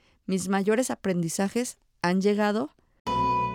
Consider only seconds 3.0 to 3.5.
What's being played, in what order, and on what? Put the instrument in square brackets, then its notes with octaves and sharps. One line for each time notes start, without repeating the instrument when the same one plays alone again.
[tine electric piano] C2 B2 F#3 A3 C4 [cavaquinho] B4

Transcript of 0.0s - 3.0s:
mis mayores aprendizajes han llegado